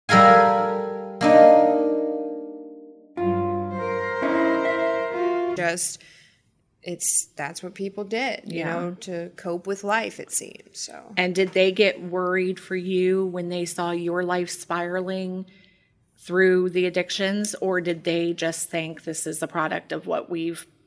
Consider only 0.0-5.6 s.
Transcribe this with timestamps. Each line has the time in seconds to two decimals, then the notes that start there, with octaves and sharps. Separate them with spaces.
0.09 G3 A4 A#4 F5 G#5
1.21 A#3 D4 D#4
3.17 G2 F#3 F4
3.73 A#4 C5
4.22 C#4 D#4 E4
4.65 E5
5.12 F4 F#4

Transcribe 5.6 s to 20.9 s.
just it's that's what people did, you yeah. know, to cope with life it seems. So And did they get worried for you when they saw your life spiraling through the addictions or did they just think this is a product of what we've